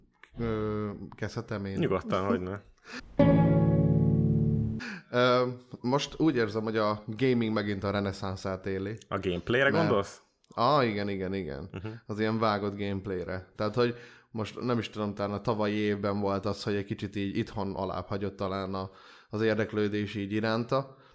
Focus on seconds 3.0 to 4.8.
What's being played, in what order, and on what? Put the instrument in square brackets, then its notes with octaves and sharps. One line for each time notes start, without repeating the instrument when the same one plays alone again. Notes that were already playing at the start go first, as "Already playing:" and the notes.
[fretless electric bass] D2 A2 E3 C#4